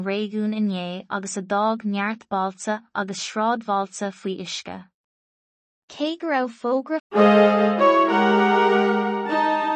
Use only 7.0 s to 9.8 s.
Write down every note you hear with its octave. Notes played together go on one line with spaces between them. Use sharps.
G#3 G#4 A4 C5 D#5 F5
E4 F#4 C#5
G#3 G4 A#4 F#5
D#4 A5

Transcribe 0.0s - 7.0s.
réigiún inné agus a dág neart balsa agus shráid bháilsa faoi uisce. Cé go raibh fógra